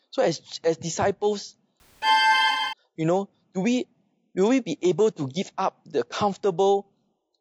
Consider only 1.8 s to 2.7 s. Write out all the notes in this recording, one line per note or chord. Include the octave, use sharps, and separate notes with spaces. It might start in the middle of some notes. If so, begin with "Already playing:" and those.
A5 C6 G6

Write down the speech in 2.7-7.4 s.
you know, do we, will we be able to give up the comfortable